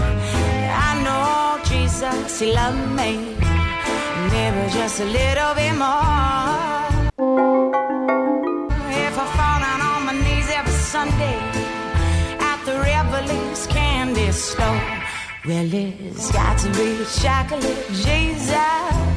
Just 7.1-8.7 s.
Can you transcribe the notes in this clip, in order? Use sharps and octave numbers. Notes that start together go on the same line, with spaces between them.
C4 D#4
F#4 B4 E5 G#5
G4
C5 F5 G#5 C#6
C4 D#4
G4 B4 E5 A5
D4
F4 A4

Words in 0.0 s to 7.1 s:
I know Jesus, He loved me. Maybe just a little bit more.